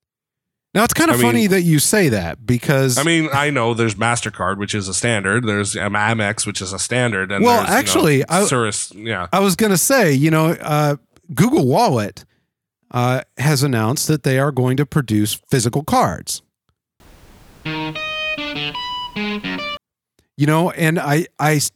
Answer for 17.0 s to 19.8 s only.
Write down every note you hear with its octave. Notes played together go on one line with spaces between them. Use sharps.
D#3
D#5
D4
D3
B5
G#3
F#2
D5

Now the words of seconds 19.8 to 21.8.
You know, and I, I,